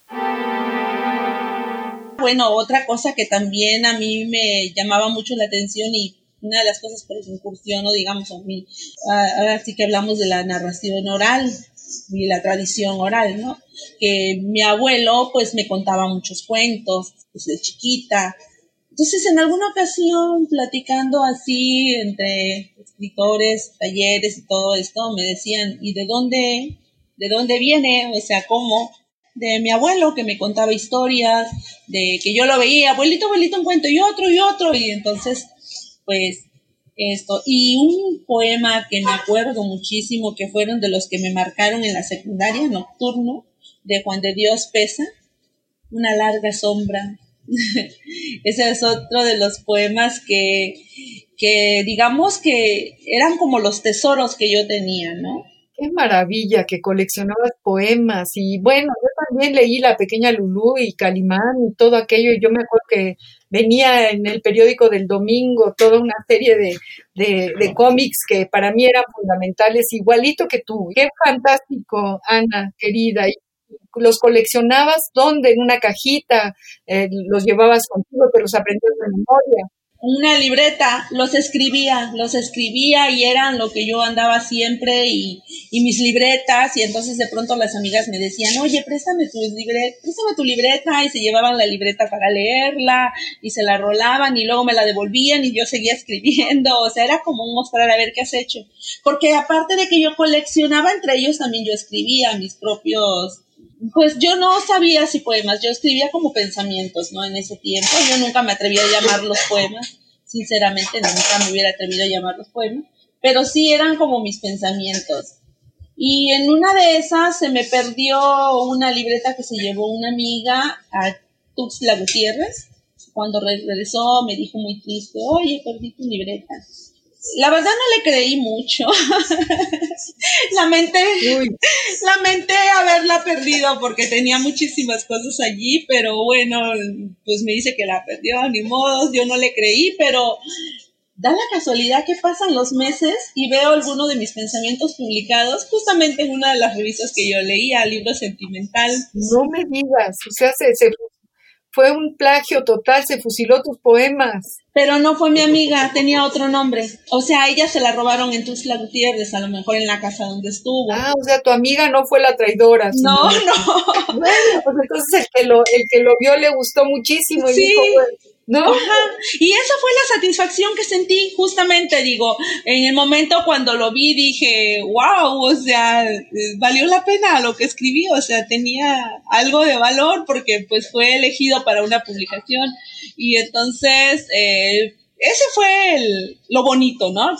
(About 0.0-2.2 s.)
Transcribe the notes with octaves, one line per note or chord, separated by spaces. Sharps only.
G#3 A#3 B3 G4 A4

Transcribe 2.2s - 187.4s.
Bueno, otra cosa que también a mí me llamaba mucho la atención y una de las cosas por las que incursiono, digamos, a mí, ahora sí que hablamos de la narración oral y la tradición oral, ¿no? Que mi abuelo, pues, me contaba muchos cuentos desde chiquita. Entonces, en alguna ocasión, platicando así entre escritores, talleres y todo esto, me decían, ¿y de dónde, de dónde viene? O sea, ¿cómo? de mi abuelo que me contaba historias, de que yo lo veía, abuelito, abuelito, un cuento y otro y otro, y entonces pues esto. Y un poema que me acuerdo muchísimo, que fueron de los que me marcaron en la secundaria, Nocturno, de Juan de Dios Pesa, Una larga sombra. Ese es otro de los poemas que, que digamos que eran como los tesoros que yo tenía, ¿no? Qué maravilla que coleccionabas poemas y bueno, yo también leí La Pequeña Lulú y Calimán y todo aquello y yo me acuerdo que venía en el periódico del domingo toda una serie de, de, cómics que para mí eran fundamentales, igualito que tú. Qué fantástico, Ana, querida. ¿Los coleccionabas dónde? ¿En una cajita? Eh, ¿Los llevabas contigo? ¿Te los aprendías de memoria? Una libreta, los escribía, los escribía y eran lo que yo andaba siempre y, y, mis libretas y entonces de pronto las amigas me decían, oye, préstame tu libreta, préstame tu libreta y se llevaban la libreta para leerla y se la rolaban y luego me la devolvían y yo seguía escribiendo, o sea, era como un mostrar a ver qué has hecho, porque aparte de que yo coleccionaba entre ellos también yo escribía mis propios pues yo no sabía si poemas, yo escribía como pensamientos, ¿no? En ese tiempo, yo nunca me atreví a llamarlos poemas, sinceramente nunca me hubiera atrevido a llamarlos poemas, pero sí eran como mis pensamientos. Y en una de esas se me perdió una libreta que se llevó una amiga a Tuxtla Gutiérrez. Cuando regresó me dijo muy triste, oye, perdí tu libreta. La verdad no le creí mucho. lamenté, lamenté haberla perdido porque tenía muchísimas cosas allí, pero bueno, pues me dice que la perdió, ni modo, yo no le creí, pero da la casualidad que pasan los meses y veo alguno de mis pensamientos publicados justamente en una de las revistas que yo leía, libro sentimental. No me digas, o sea, se, se fue un plagio total, se fusiló tus poemas. Pero no fue mi amiga, tenía otro nombre. O sea, ella se la robaron en tus Gutiérrez, a lo mejor en la casa donde estuvo. Ah, o sea, tu amiga no fue la traidora. No, no. Bueno, pues entonces el que lo, el que lo vio le gustó muchísimo y Sí. dijo, bueno, ¿no? Ajá. Y esa fue la satisfacción que sentí, justamente, digo, en el momento cuando lo vi dije, wow, o sea, valió la pena lo que escribí, o sea, tenía algo de valor porque pues fue elegido para una publicación y entonces eh, ese fue el- lo bonito, ¿no?